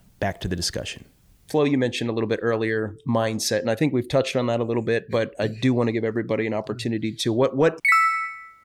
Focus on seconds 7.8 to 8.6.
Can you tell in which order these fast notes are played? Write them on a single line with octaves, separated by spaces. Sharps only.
C#7 B6 E6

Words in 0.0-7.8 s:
back to the discussion. Flo, you mentioned a little bit earlier mindset, and I think we've touched on that a little bit, but I do want to give everybody an opportunity to what what